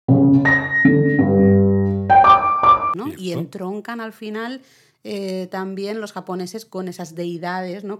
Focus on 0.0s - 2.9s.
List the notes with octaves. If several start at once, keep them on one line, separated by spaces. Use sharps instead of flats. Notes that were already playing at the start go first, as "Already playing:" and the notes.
C#3
A#6
D3
G2
G5
D6
D6